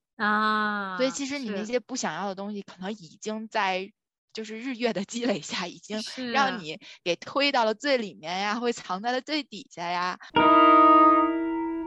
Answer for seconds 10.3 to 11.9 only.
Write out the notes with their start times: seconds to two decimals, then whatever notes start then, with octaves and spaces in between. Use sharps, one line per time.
10.36 D#4 E4 A#4